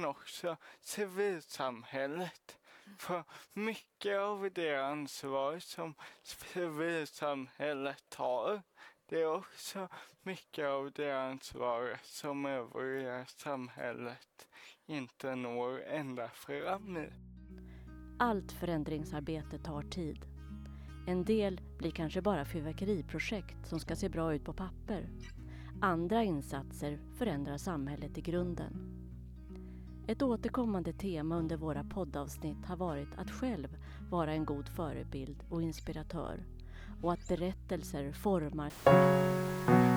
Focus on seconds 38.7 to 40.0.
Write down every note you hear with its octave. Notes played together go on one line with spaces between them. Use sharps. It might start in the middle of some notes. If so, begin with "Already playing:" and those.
C#3 F#3 C#5
B2 F#3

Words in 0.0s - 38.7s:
också civilsamhället. För mycket av det ansvar som civilsamhället tar det är också mycket av det ansvaret som övriga samhället inte når ända fram i. Allt förändringsarbete tar tid. En del blir kanske bara fyrverkeriprojekt som ska se bra ut på papper. Andra insatser förändrar samhället i grunden. Ett återkommande tema under våra poddavsnitt har varit att själv vara en god förebild och inspiratör och att berättelser formar